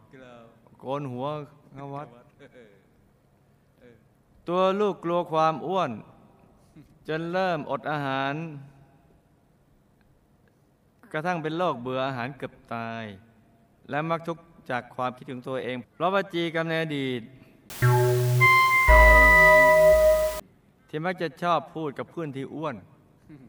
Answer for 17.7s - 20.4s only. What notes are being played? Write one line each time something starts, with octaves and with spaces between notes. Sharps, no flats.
B2
C6
A1 D#5 B5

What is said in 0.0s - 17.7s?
กล่าวโกนหัวเข้าวัดเออเออตัวลูกกลัวความอ้วนจนเริ่มอดอาหารกระทั่งเป็นโรคเบื่ออาหารเกือบตายและมักทุกข์จากความคิดถึงตัวเอง เพราะว่าจีกรรมในอดีต